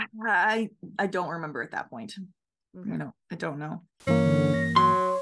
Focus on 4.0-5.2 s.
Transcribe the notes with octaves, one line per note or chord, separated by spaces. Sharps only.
G2 E3 A#3 C#4
D3
A#6
F#3 C#5 C6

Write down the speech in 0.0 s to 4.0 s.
I I don't remember at that point. You know, I don't know.